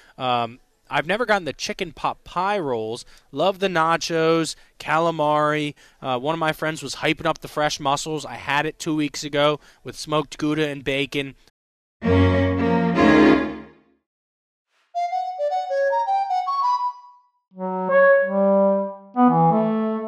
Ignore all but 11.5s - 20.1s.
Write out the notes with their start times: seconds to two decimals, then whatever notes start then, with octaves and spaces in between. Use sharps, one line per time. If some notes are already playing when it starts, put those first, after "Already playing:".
12.04 F#2 A#3 C#4
12.58 F3 A#3
12.97 D2 D#3 C#4 F4 G#4
14.95 F5
15.11 F#5
15.38 D5
15.50 F#5
15.69 C#5
15.91 A#5
16.06 G5
16.29 F#5
16.46 C#6
16.62 B5
17.54 F#3
17.90 C#5
18.25 G3
19.17 B3
19.30 E3
19.52 A3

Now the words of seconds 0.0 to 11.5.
yeah. um, I've never gotten the chicken pot pie rolls. Love the nachos, calamari. Uh, one of my friends was hyping up the fresh mussels. I had it two weeks ago with smoked gouda and bacon.